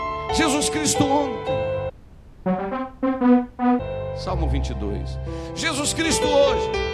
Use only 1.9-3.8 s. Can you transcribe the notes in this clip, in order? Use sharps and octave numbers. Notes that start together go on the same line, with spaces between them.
F#3
G3
C4
C4
B3
B3